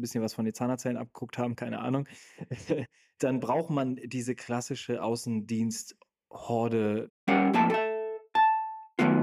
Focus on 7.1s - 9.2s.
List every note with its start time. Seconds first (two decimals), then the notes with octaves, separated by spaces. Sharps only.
7.28 G3 C#4 G4 A#4 F5 F#5
7.53 F2 A2 A#3 E5 A5
7.70 A4 E5
8.35 A5
8.99 D#3 F3 F#3 A3 B3 F4